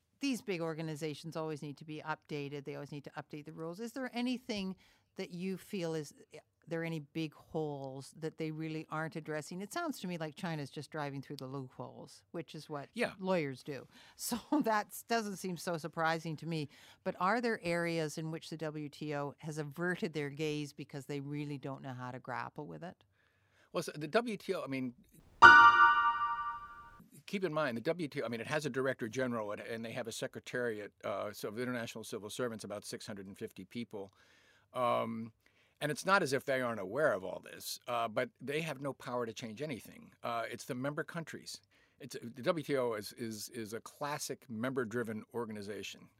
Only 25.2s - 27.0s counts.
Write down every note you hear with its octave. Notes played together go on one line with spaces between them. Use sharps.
A#5 D6 F6 F#6